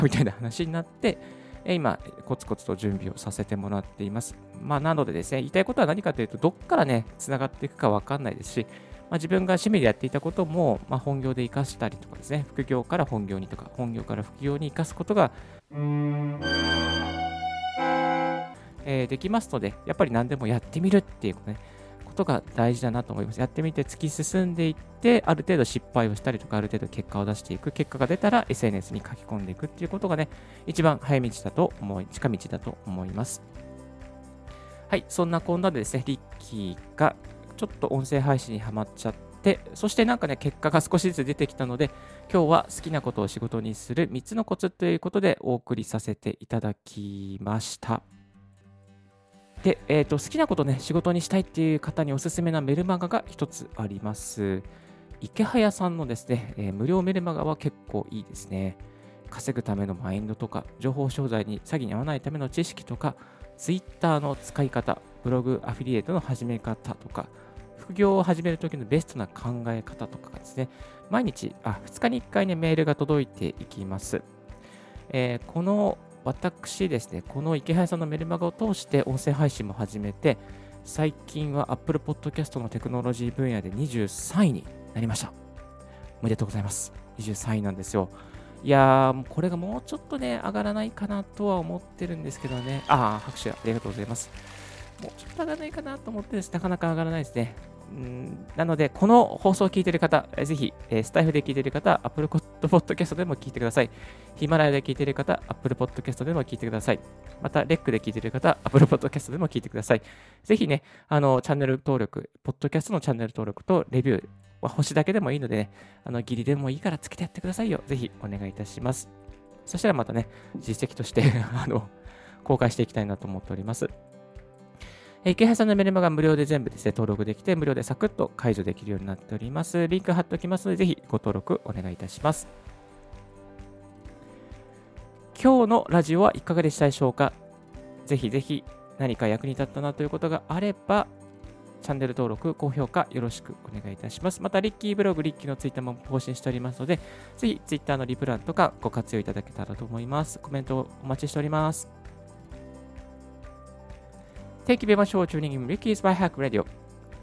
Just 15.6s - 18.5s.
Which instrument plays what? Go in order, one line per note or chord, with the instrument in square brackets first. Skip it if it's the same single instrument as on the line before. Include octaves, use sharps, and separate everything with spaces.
[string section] D3
E2 C#4 G6
F#5
[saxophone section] E3 C4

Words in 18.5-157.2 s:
えー、できますので、やっぱり何でもやってみるっていうね、ことが大事だなと思います。やってみて突き進んでいって、ある程度失敗をしたりとか、ある程度結果を出していく。結果が出たら SNS に書き込んでいくっていうことがね、一番早道だと思い、近道だと思います。はい、そんなこんなでですね、リッキーがちょっと音声配信にはまっちゃって、そしてなんかね、結果が少しずつ出てきたので、今日は好きなことを仕事にする3つのコツということでお送りさせていただきました。で、えーと、好きなことね、仕事にしたいっていう方におすすめなメルマガが一つあります。池早さんのですね、えー、無料メルマガは結構いいですね。稼ぐためのマインドとか、情報商材に詐欺に遭わないための知識とか、Twitter の使い方、ブログアフィリエイトの始め方とか、副業を始めるときのベストな考え方とかですね、毎日、あ、2日に1回ね、メールが届いていきます。えー、この私ですね、この池原さんのメルマガを通して音声配信も始めて、最近は Apple Podcast のテクノロジー分野で23位に なりました。おめでとうございます。23位なんですよ。いやー、これがもうちょっとね、上がらないかなとは思ってるんですけどね。ああ、拍手ありがとうございます。もうちょっと上がらないかなと思ってです、なかなか上がらないですね。んなので、この放送を聞いている方、ぜひ、えスタイフで聞いている方、Apple Podcast でも聞いてください。ヒマラヤで聞いている方、Apple Podcast でも聞いてください。また、レックで聞いている方、Apple Podcast でも聞いてください。ぜひね、あの、チャンネル登録、ポッドキャストのチャンネル登録とレビュー、星だけでもいいのでね、あの、ギリでもいいからつけてやってくださいよ。ぜひお願いいたします。そしたらまたね、実績としてあの、公開していきたいなと思っております。え池原さんのメルマガ無料で全部ですね、登録できて、無料でサクッと解除できるようになっております。リンク貼っておきますので、ぜひご登録お願いいたします。今日のラジオはいかがでしたでしょうか？ぜひぜひ何か役に立ったなということがあれば、チャンネル登録、高評価よろしくお願いいたします。また、リッキーブログ、リッキーのツイッターも更新しておりますので、ぜひツイッターのリプランとかご活用いただけたらと思います。コメントお待ちしております。Thank you very much for tuning in Ricky's Right Hack Radio.